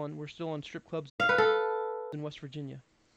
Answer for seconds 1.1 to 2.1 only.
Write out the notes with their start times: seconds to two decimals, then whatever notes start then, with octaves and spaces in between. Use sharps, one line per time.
1.20 F5
1.29 B4
1.38 A4